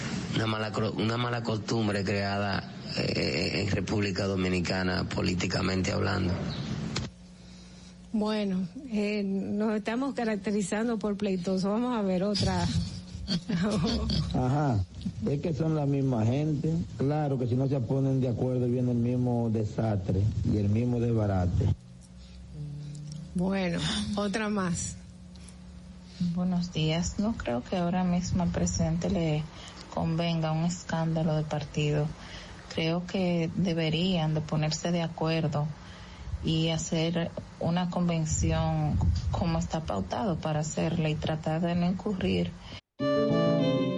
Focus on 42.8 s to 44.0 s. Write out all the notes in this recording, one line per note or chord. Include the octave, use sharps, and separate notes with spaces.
C#3 D5
A3
E3 D5
C#3
C3 C5
F#3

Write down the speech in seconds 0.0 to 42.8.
una mala una mala costumbre creada eh, en República Dominicana políticamente hablando. Bueno, eh, nos estamos caracterizando por pleitoso. Vamos a ver otra. Ajá, es que son la misma gente. Claro que si no se ponen de acuerdo viene el mismo desastre y el mismo desbarate. bueno, otra más. Buenos días. No creo que ahora mismo al presidente le convenga un escándalo de partido. Creo que deberían de ponerse de acuerdo y hacer una convención como está pautado para hacerla y tratar de no incurrir